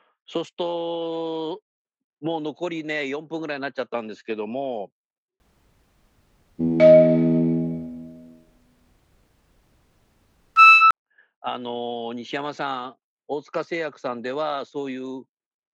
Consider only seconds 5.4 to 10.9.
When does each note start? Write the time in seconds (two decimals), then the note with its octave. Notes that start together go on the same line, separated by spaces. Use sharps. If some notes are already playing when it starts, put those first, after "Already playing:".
6.59 E2
6.80 D#5
10.57 E6